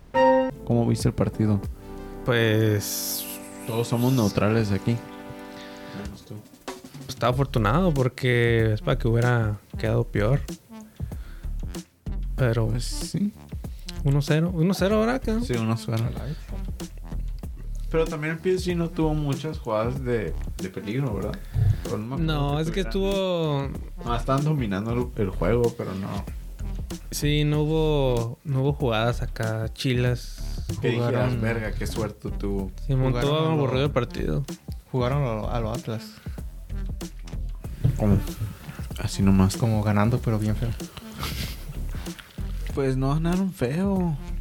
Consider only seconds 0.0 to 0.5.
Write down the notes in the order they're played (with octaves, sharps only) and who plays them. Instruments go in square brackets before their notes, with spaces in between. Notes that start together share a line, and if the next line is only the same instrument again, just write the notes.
[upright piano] C4 [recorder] A#5